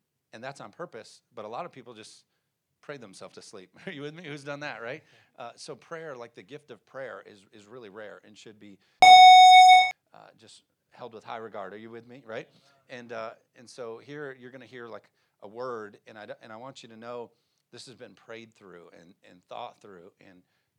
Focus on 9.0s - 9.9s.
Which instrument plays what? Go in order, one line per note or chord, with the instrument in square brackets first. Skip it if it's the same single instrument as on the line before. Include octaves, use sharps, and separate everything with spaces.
[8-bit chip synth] F#5